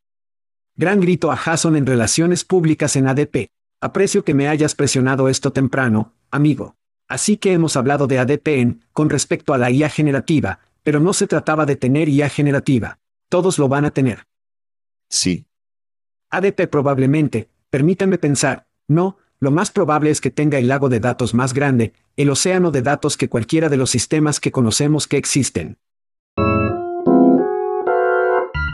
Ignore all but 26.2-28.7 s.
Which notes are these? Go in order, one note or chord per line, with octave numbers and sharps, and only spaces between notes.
F2 A2 G#3 E4 C#5 E6
F4
F3 G#3 B3 C4 E4 F4
F#4 G#4
F#4 A4 B4 C5 F5
D2 B5 F6